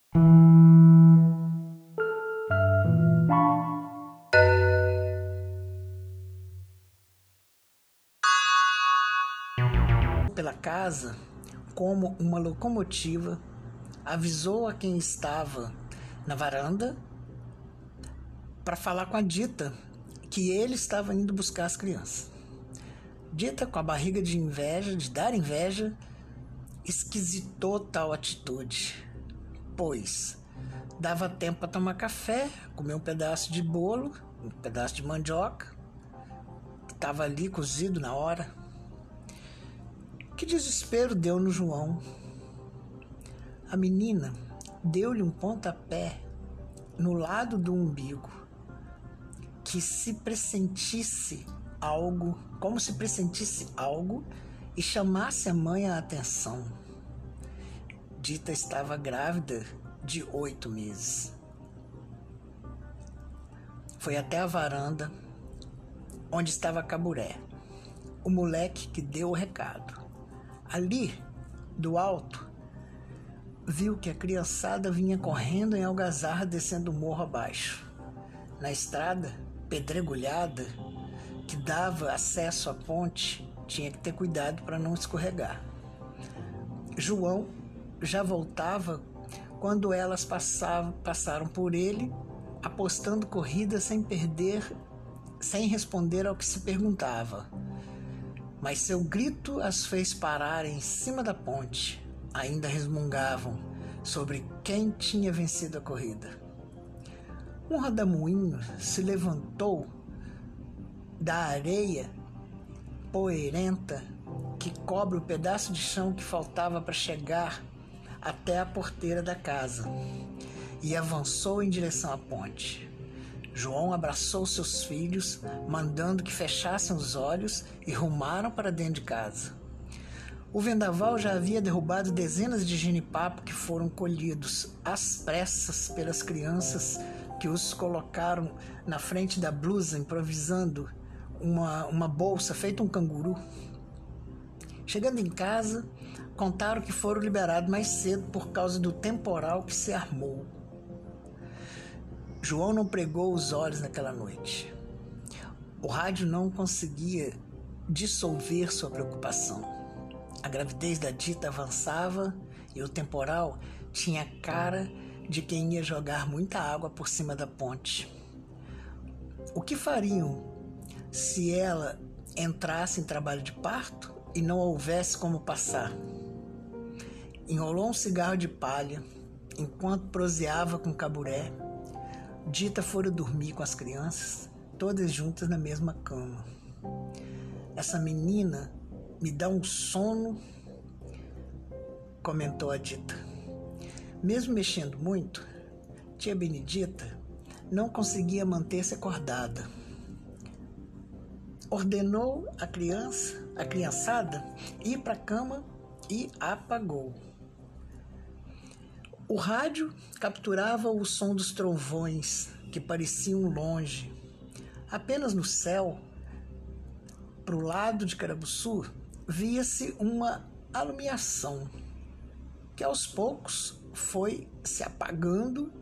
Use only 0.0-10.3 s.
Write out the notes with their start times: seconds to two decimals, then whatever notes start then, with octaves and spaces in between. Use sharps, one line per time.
0.15 E3
1.98 A4 F6
2.50 G2 E5 F6
2.85 A#2 E3
3.29 D4 F5 A5 B5 C#6
4.33 F#2 B4 D#5 F#6
8.23 C#6 D#6 F#6 G#6
9.58 B2
9.74 A#1
9.89 A#2
10.02 E2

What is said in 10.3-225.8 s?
pela casa como uma locomotiva, avisou a quem estava na varanda para falar com a Dita que ele estava indo buscar as crianças. Dita, com a barriga de inveja, de dar inveja, esquisitou tal atitude, pois dava tempo para tomar café, comer um pedaço de bolo, um pedaço de mandioca, que estava ali cozido na hora que desespero deu no João. A menina deu-lhe um pontapé no lado do umbigo, que se pressentisse algo, como se pressentisse algo e chamasse a mãe a atenção. Dita estava grávida de oito meses. Foi até a varanda onde estava Caburé, o moleque que deu o recado. Ali, do alto, viu que a criançada vinha correndo em algazarra descendo o morro abaixo. Na estrada, pedregulhada, que dava acesso à ponte, tinha que ter cuidado para não escorregar. João já voltava quando elas passavam, passaram por ele, apostando corrida sem perder, sem responder ao que se perguntava mas seu grito as fez parar em cima da ponte. Ainda resmungavam sobre quem tinha vencido a corrida. Um rodamuinho se levantou da areia poeirenta que cobre o pedaço de chão que faltava para chegar até a porteira da casa e avançou em direção à ponte. João abraçou seus filhos, mandando que fechassem os olhos e rumaram para dentro de casa. O vendaval já havia derrubado dezenas de genipapo que foram colhidos às pressas pelas crianças que os colocaram na frente da blusa, improvisando uma, uma bolsa feita um canguru. Chegando em casa, contaram que foram liberados mais cedo por causa do temporal que se armou. João não pregou os olhos naquela noite. O rádio não conseguia dissolver sua preocupação. A gravidez da dita avançava e o temporal tinha cara de quem ia jogar muita água por cima da ponte. O que fariam se ela entrasse em trabalho de parto e não houvesse como passar? Enrolou um cigarro de palha enquanto proseava com caburé. Dita fora dormir com as crianças, todas juntas na mesma cama. Essa menina me dá um sono, comentou a Dita. Mesmo mexendo muito, tia Benedita não conseguia manter-se acordada. Ordenou a criança, a criançada, ir para a cama e apagou. O rádio capturava o som dos trovões que pareciam longe. Apenas no céu, para o lado de Carabuçu, via-se uma alumiação que aos poucos foi se apagando,